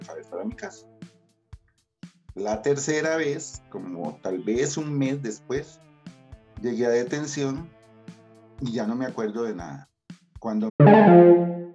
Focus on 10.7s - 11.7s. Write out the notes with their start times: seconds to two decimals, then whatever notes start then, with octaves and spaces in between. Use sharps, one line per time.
10.80 D3
10.87 G#3
10.93 A3
11.00 G#3
11.07 F3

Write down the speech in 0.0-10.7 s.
otra vez para mi casa. La tercera vez, como tal vez un mes después, llegué a detención y ya no me acuerdo de nada. Cuando